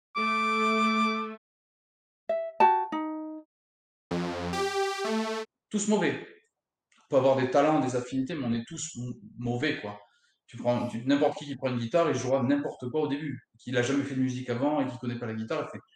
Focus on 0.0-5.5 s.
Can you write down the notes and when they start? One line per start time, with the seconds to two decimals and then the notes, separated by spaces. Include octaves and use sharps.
0.16 A3 D6
2.29 E5
2.60 F#4 G5 A5
2.92 D#4
4.11 F2
4.53 G4
5.04 A3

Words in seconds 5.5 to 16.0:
tous mauvais. On peut avoir des talents, des affinités, mais on est tous mauvais, quoi. Tu prends n'importe qui qui prend une guitare et jouera n'importe quoi au début, qui n'a jamais fait de musique avant et qui connaît pas la guitare, il